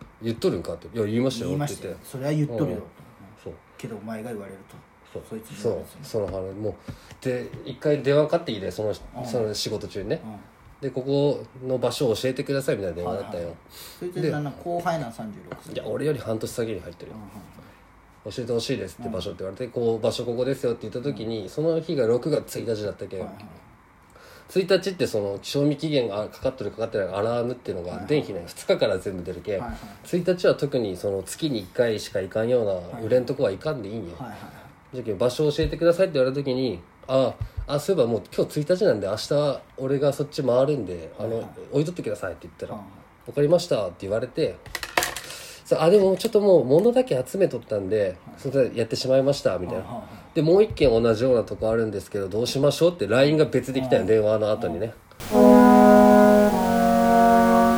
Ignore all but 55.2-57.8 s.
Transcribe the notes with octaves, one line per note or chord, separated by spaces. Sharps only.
G#3 B3
F#3 A#3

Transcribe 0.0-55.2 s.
言っとるんかって「いや言いましたよ」言いまって言って。それは言っとるよ。とそう。けどお前が言われると。そう。そいつにそう言われるとその話もう。で一回電話かかってきてそのその仕事中にね。でここの場所を教えてくださいみたいな電話だったよ。そいつなんな後輩なん36歳。いや俺より半年先に入ってるよ。教えてほしいですって場所って言われてこう場所ここですよって言った時にその日が6月1日だったけん 1日ってその賞味期限がかかってるかかってないアラームっていうのが電気ね2日から全部出るけん、はいはい。1日は特にその月に1回しか行かんような売れんとこは行かんでいいんよ、はいはい じゃけん場所教えてくださいって言われた時にあ あそういえばもう今日1日なんで明日俺がそっち回るんであの、置いとってくださいって言ったらはい「分かりました」って言われて さあでもちょっともう物だけ集めとったんで、それでやってしまいましたみたいな、でもう一件同じようなとこあるんですけどどうしましょうって LINE が別で来たよ、電話の後にね、